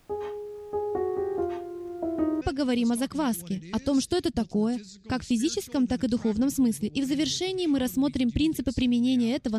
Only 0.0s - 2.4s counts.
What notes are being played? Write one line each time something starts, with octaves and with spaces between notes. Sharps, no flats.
G#4
G#4
F#4
G4
F4
E4
D#4